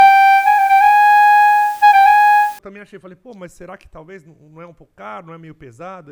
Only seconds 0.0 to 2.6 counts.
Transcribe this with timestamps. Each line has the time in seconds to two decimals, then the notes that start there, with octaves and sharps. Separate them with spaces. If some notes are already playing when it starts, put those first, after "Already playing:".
Already playing: G5
0.46 G#5
0.58 G5
0.69 G5
0.81 G#5
1.82 G#5
1.93 G5
2.05 G#5